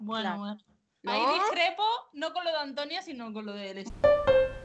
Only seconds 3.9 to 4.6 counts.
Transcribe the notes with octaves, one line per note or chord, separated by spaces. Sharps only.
D5
C5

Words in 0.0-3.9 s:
Bueno, claro. bueno. ¿No? Ahí discrepo, no con lo de Antonia, sino con lo del estudio.